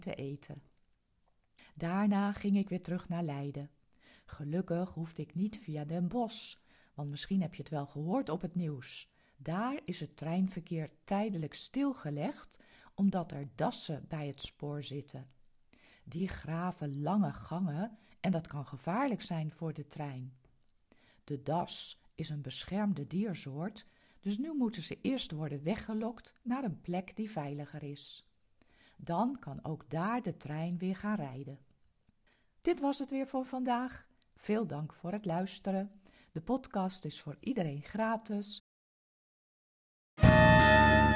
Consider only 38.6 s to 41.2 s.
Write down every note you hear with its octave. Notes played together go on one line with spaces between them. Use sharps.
D#1 A#1 F2 D#5 A5
D2 G#2